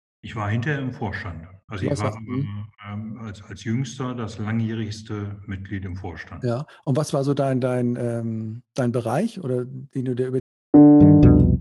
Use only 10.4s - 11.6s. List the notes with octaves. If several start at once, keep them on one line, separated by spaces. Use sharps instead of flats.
D3
G2 D#3
C2 F2 B2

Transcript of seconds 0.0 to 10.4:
Ich war hinterher im Vorstand. Also ich war ähm, als, als Jüngster das langjährigste Mitglied im Vorstand. Ja, und was war so dein, dein, ähm, dein Bereich oder den du dir über